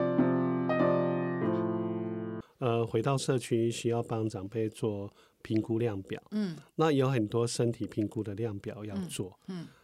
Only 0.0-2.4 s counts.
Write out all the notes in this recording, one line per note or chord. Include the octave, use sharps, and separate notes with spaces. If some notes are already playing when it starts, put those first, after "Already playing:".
Already playing: C3 F3 D5
C3 F3
D#5
C3 F3 D5
A2 F3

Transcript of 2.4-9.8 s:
呃，回到社区需要帮长辈做评估量表，嗯，那有很多身体评估的量表要做，嗯，嗯